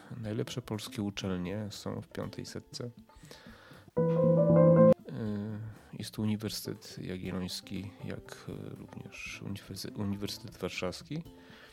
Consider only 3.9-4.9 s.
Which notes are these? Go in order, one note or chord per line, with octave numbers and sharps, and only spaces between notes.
E3 B4
C5
E3
D5
E3
C5
A2 C5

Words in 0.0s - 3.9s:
najlepsze polskie uczelnie są w piątej setce.